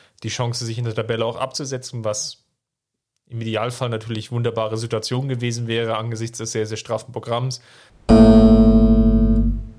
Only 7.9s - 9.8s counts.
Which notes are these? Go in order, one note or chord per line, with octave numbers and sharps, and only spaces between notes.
G1 A2 A#3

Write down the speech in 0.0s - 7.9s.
die Chance, sich in der Tabelle auch abzusetzen, was im Idealfall natürlich wunderbare Situation gewesen wäre angesichts des sehr, sehr straffen Programms.